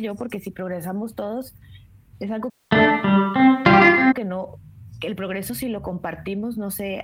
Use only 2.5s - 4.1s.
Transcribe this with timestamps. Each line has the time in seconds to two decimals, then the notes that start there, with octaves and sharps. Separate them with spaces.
2.72 A3 D4
3.04 G3
3.36 C4
3.66 G3 F4
3.73 G4
3.82 F4
3.98 C4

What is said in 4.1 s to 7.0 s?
que no, el progreso si lo compartimos no se